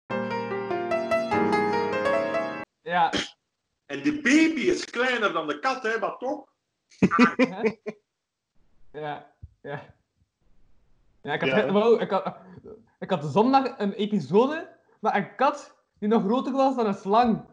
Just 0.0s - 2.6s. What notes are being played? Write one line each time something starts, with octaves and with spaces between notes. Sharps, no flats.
A#2 G3 A#3 C5
A#4
G4
F4
E5
E5
G#2 E3 G3 A#3 G#4
G#4
A#4
C5
C#5
E5
E5